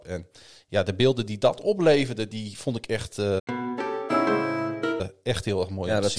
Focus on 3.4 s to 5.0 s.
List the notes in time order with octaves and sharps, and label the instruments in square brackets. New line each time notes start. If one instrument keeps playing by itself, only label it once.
[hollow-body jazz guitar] B2
[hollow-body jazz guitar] C#4 G4 [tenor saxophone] A4
[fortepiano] B2 C#4 E6 [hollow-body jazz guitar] D#4 G#4 G5 [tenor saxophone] E4
[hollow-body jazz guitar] A2 C#3 C5 [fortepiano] G#3
[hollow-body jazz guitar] E4 [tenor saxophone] A#4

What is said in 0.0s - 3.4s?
En ja, de beelden die dat opleverde, die vond ik echt,